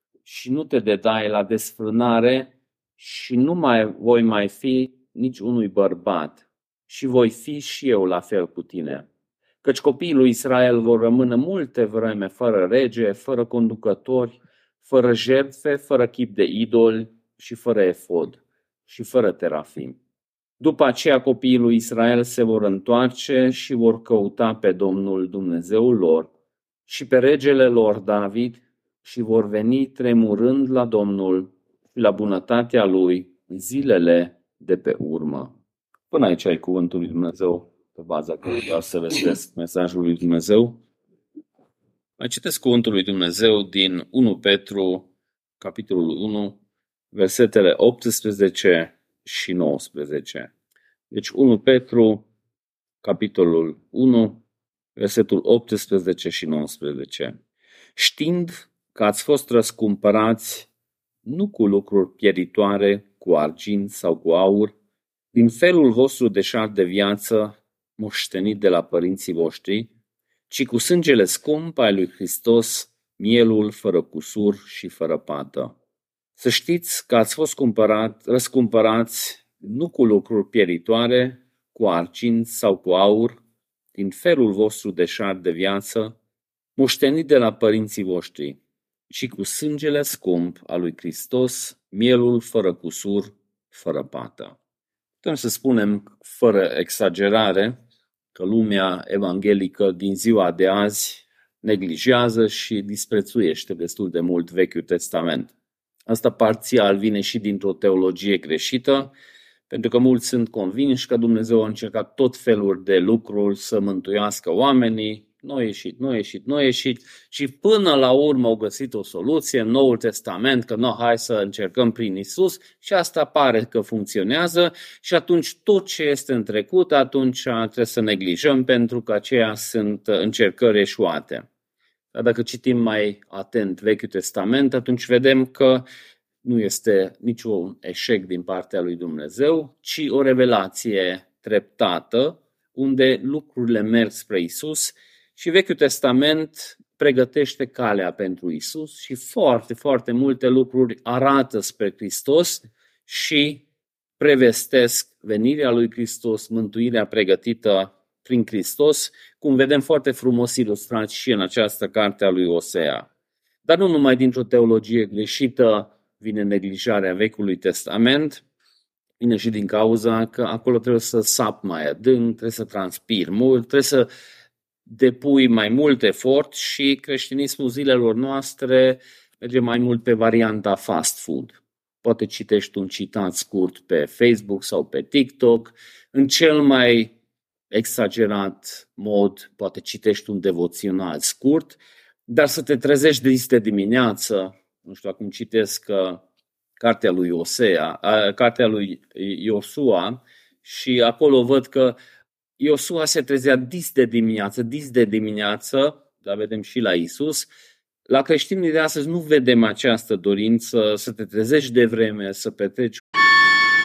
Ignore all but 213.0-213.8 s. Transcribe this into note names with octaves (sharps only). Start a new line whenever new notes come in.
C#6 A6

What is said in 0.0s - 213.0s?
și nu te dedai la desfrânare și nu mai voi mai fi nici unui bărbat și voi fi și eu la fel cu tine. Căci copiii lui Israel vor rămâne multe vreme fără rege, fără conducători, fără jertfe, fără chip de idol și fără efod și fără terafim. După aceea copiii lui Israel se vor întoarce și vor căuta pe Domnul Dumnezeul lor și pe regele lor David și vor veni tremurând la Domnul și la bunătatea lui zilele de pe urmă. Până aici ai cuvântul lui Dumnezeu, pe baza că vreau să vestesc mesajul lui Dumnezeu. Mai citesc cuvântul lui Dumnezeu din 1 Petru, capitolul 1, versetele 18 și 19. Deci 1 Petru, capitolul 1, versetul 18 și 19. Știind că ați fost răscumpărați nu cu lucruri pieritoare, cu argint sau cu aur, din felul vostru deșart de viață, moștenit de la părinții voștri, ci cu sângele scump al lui Hristos, mielul fără cusur și fără pată. Să știți că ați fost cumpărat, răscumpărați nu cu lucruri pieritoare, cu argint sau cu aur, din felul vostru deșart de viață, moștenit de la părinții voștri, ci cu sângele scump al lui Hristos, mielul fără cusur, fără pată. Putem să spunem, fără exagerare, că lumea evanghelică din ziua de azi neglijează și disprețuiește destul de mult Vechiul Testament. Asta parțial vine și dintr-o teologie greșită, pentru că mulți sunt convinși că Dumnezeu a încercat tot felul de lucruri să mântuiască oamenii, nu a ieșit, nu a ieșit, nu a ieșit și până la urmă au găsit o soluție în Noul Testament că nu, hai să încercăm prin Isus și asta pare că funcționează și atunci tot ce este în trecut, atunci trebuie să neglijăm pentru că aceia sunt încercări eșuate. Dar dacă citim mai atent Vechiul Testament, atunci vedem că nu este niciun eșec din partea lui Dumnezeu, ci o revelație treptată, unde lucrurile merg spre Isus și Vechiul Testament pregătește calea pentru Isus și foarte, foarte multe lucruri arată spre Hristos și prevestesc venirea lui Hristos, mântuirea pregătită prin Hristos, cum vedem foarte frumos ilustrat și în această carte a lui Osea. Dar nu numai dintr-o teologie greșită vine neglijarea Vechiului Testament, vine și din cauza că acolo trebuie să sap mai adânc, trebuie să transpir mult, trebuie să depui mai mult efort și creștinismul zilelor noastre merge mai mult pe varianta fast food. Poate citești un citat scurt pe Facebook sau pe TikTok. În cel mai exagerat mod, poate citești un devoțional scurt, dar să te trezești de este dimineață, nu știu, acum citesc uh, cartea lui Osea, uh, cartea lui Iosua și acolo văd că Iosua se trezea dis de dimineață, dis de dimineață, dar vedem și la Isus. La creștinii de astăzi nu vedem această dorință să te trezești de vreme, să petreci